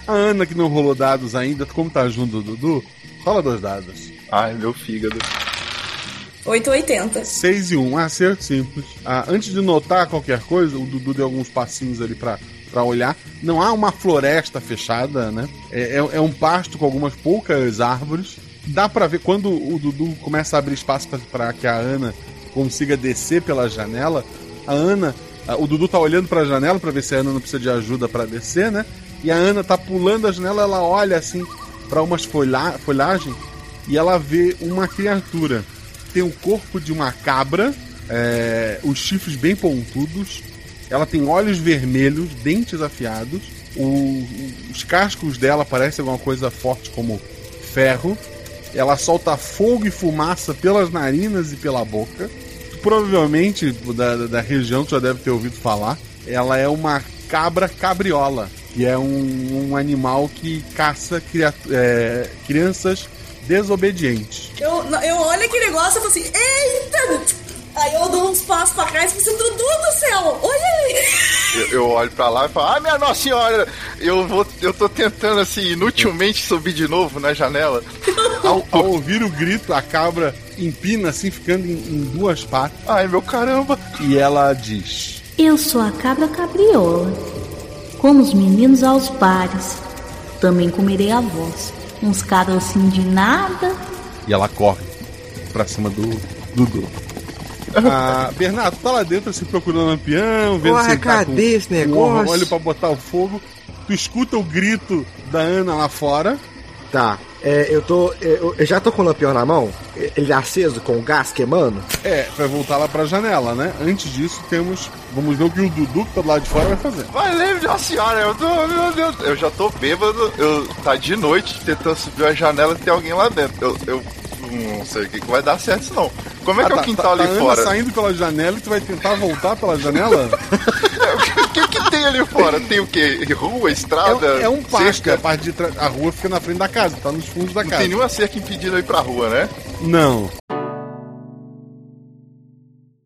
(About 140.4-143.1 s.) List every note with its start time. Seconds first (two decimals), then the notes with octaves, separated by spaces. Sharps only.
140.50 B2 D3 A3 B3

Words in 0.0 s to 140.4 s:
A Ana, que não rolou dados ainda, como tá junto do Dudu, rola dois dados. Ai, meu fígado. 880. 6 e 1, um acerto simples. Ah, antes de notar qualquer coisa, o Dudu deu alguns passinhos ali pra, pra olhar. Não há uma floresta fechada, né? É, é- é um pasto com algumas poucas árvores. Dá pra ver quando o Dudu começa a abrir espaço pra que a Ana consiga descer pela janela. A Ana, o Dudu tá olhando pra janela pra ver se a Ana não precisa de ajuda pra descer, né? E a Ana tá pulando a janela, ela olha assim pra umas folha folhagens e ela vê uma criatura. Tem o corpo de uma cabra, é, os chifres bem pontudos. Ela tem olhos vermelhos, dentes afiados. o- os cascos dela parecem alguma coisa forte como ferro. Ela solta fogo e fumaça pelas narinas e pela boca. Provavelmente da, da região tu já deve ter ouvido falar. Ela é uma cabra cabriola, que é um, um animal que caça é, crianças desobedientes. Eu, eu olho aquele negócio e falo assim, eita! Aí eu dou uns passos pra trás e falo assim, Dudu do céu, olha aí! Eu, eu olho pra lá e falo, ah, minha Nossa Senhora, eu, vou, eu tô tentando, assim, inutilmente subir de novo na janela. Ao, ao ouvir o grito, a cabra empina assim, ficando em, em duas patas. Ai, meu caramba! E ela diz: Eu sou a cabra cabriola. Como os meninos aos bares. Também comerei a voz. Uns carocinhos de nada. E ela corre pra cima do Dudu. Ah, Bernardo, tá lá dentro assim procurando o lampião, vendo Ué, se tá cadê com esse um negócio? óleo pra botar o fogo. Tu escuta o grito da Ana lá fora. Tá. É, eu tô. Eu, eu já tô com o lampião na mão. Ele é aceso com o gás queimando. É, vai voltar lá pra janela, né? Antes disso, temos. Vamos ver o que o Dudu que tá do lado de fora vai fazer. Vai, leve Nossa senhora, eu tô, meu Deus, eu já tô bêbado, eu tá de noite tentando subir a janela e tem alguém lá dentro. Eu, eu não sei o que, que vai dar certo isso não. Como é que é Ah, o tá- quintal tá, ali tá fora? saindo pela janela e tu vai tentar voltar pela janela? O que, que tem ali fora? Tem o quê? Rua, estrada? É, é um parque, cerca? a parte de tra- a rua fica na frente da casa, tá nos fundos da Não casa. tem nenhuma cerca impedindo eu ir pra rua, né? Não.